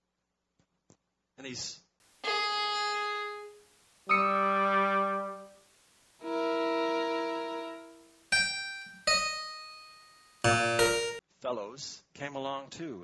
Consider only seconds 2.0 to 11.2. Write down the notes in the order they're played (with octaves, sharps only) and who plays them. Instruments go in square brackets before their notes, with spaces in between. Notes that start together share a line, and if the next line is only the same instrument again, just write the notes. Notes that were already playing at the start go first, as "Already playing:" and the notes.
[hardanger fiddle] G#4
[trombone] G3 [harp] D#6 E6 C#7
[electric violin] E4 A#4
[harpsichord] G5
D#5
A#2
A#4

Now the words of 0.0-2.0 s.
And these